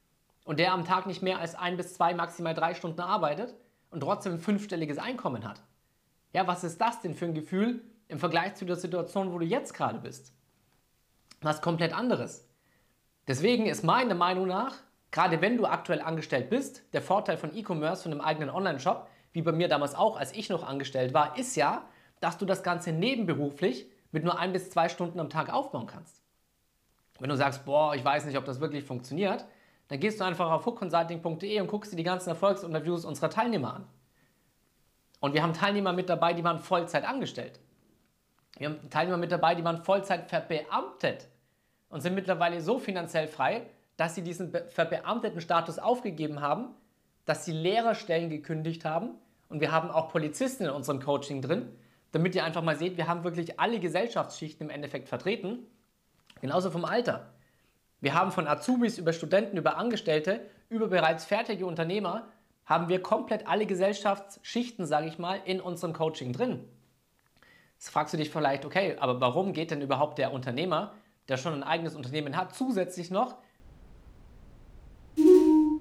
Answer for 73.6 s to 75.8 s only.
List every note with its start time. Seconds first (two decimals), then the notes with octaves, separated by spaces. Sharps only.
75.17 D#4
75.26 F#4
75.34 D#4